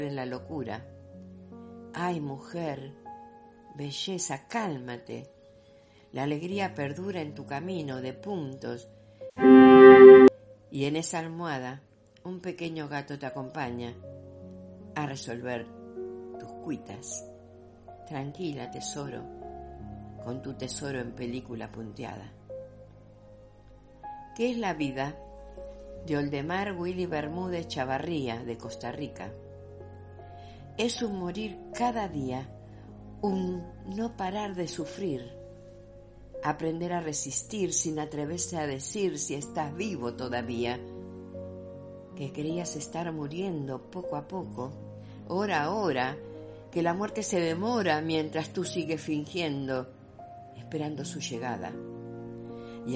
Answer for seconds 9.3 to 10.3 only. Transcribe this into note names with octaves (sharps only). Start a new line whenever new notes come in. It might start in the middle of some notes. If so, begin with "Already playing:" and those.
C4 G4